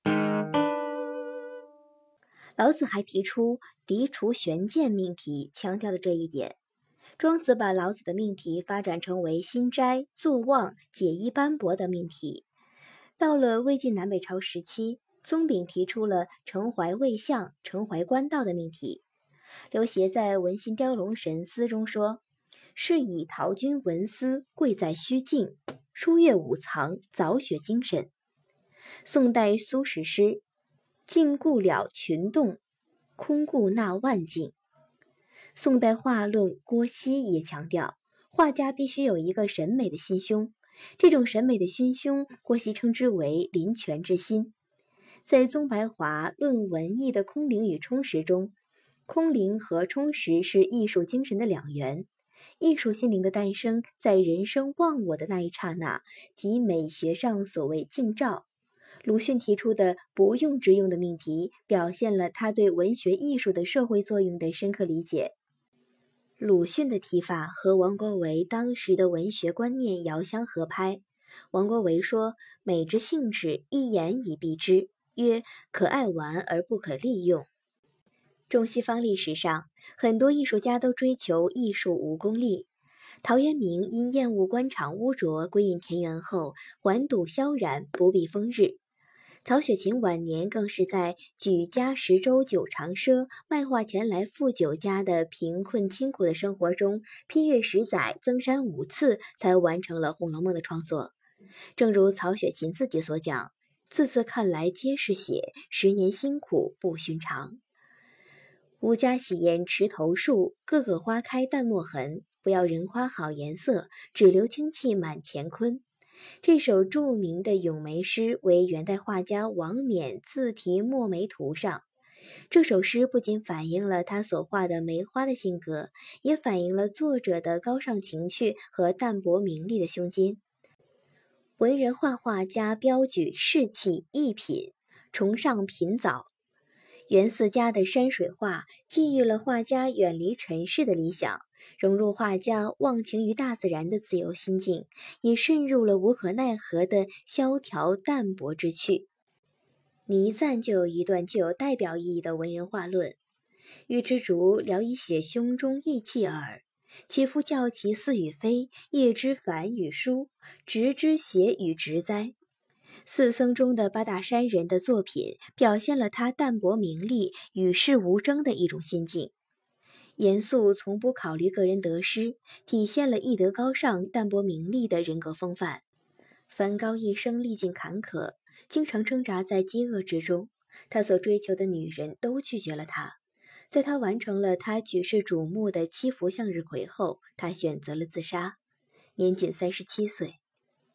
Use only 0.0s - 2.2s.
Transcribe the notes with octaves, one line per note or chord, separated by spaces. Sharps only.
D#3 G#3 D#4
D4 B4